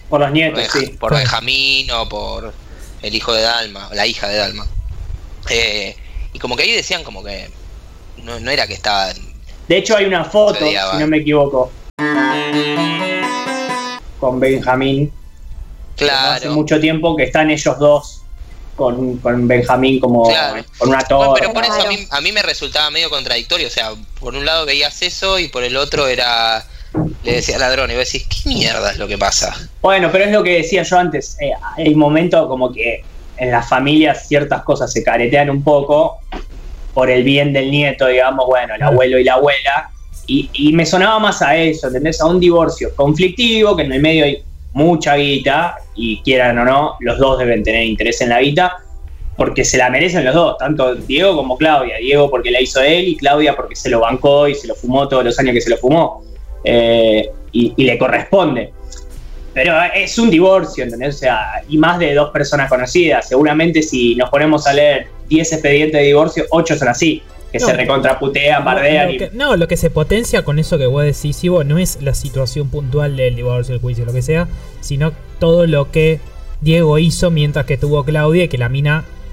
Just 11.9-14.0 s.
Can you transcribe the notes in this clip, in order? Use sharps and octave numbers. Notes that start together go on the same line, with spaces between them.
D3
C3
D3
D3
E3
F#3
B3
C4
B3